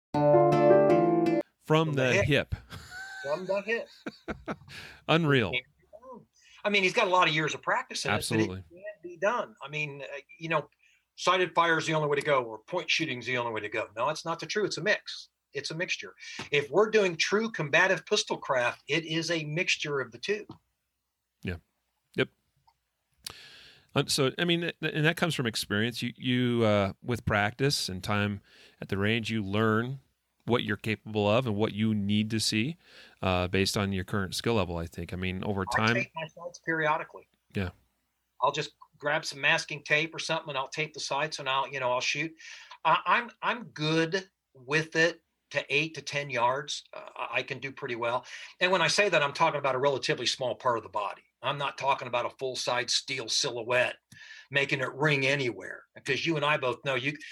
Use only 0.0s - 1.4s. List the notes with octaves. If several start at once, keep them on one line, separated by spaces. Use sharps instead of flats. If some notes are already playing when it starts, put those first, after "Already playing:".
D3 D4
F4
A3 D4 F4 A4
G4
E3 F4
D4